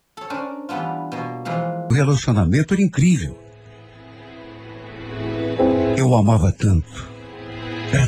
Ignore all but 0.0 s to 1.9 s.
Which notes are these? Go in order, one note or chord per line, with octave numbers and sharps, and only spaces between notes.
A4 C#5
C#4 D4 A#4 C5
E3 G3 B3 D4 F4
B2 A#3
E3 F3 G#3 A#3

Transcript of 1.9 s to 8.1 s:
relacionamento era incrível. Eu o amava tanto. Era